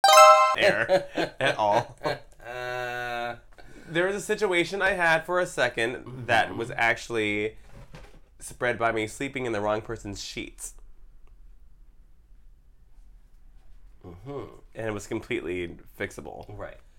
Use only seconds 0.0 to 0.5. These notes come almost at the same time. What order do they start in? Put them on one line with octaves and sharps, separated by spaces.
G5 D#5 C6 E6